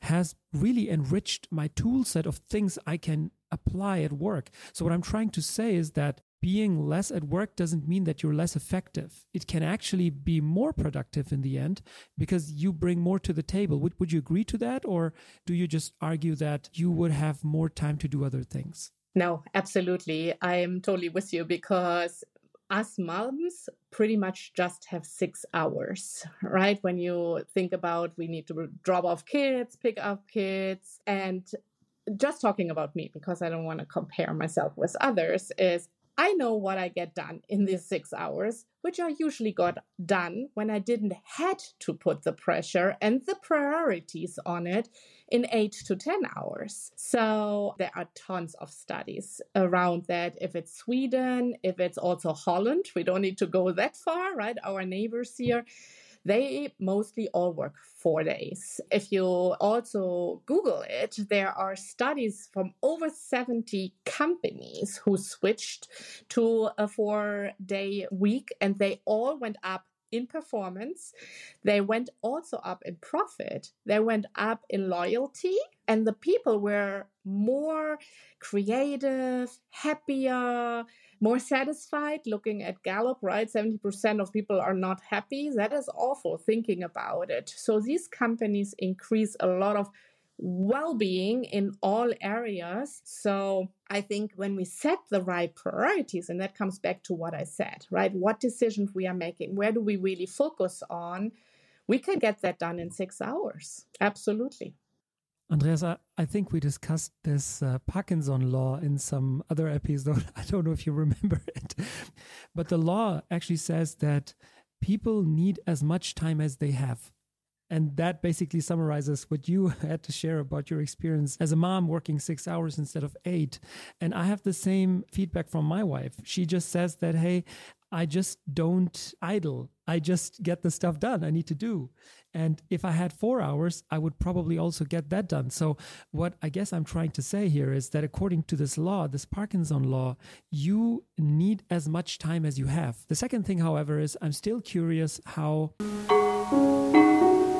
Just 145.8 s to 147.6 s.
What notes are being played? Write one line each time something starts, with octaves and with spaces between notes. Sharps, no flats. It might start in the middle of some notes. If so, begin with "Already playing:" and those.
Already playing: G#3
G#4 F#5 A#5 C#6
C#4
D#4 G#4 F#5 A#5 C#6
F#4